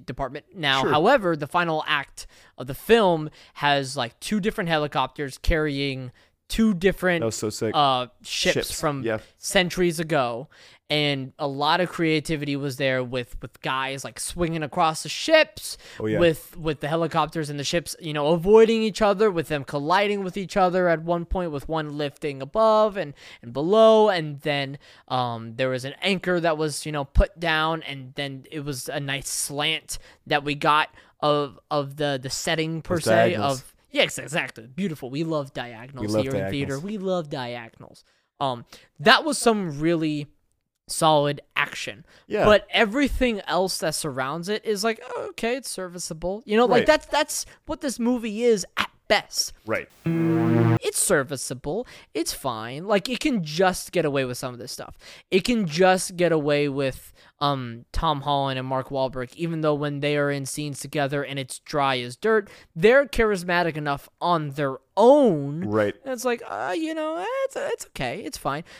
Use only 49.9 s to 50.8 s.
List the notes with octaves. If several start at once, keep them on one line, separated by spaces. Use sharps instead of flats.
A#2 E3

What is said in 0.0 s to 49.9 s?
department. Now, Sure. however, the final act of the film has like two different helicopters carrying two different so uh ships, Ships, from yeah. centuries ago and a lot of creativity was there with with guys like swinging across the ships Oh, yeah. with with the helicopters and the ships you know avoiding each other with them colliding with each other at one point with one lifting above and and below and then um there was an anchor that was you know put down and then it was a nice slant that we got of of the the setting per Those se diagonals. of Yes, exactly. Beautiful. We love diagonals love here in theater. We love diagonals. Um, that was some really solid action. Yeah. But everything else that surrounds it is like, oh, okay, it's serviceable. You know, like that's that's what this movie is at best. Right.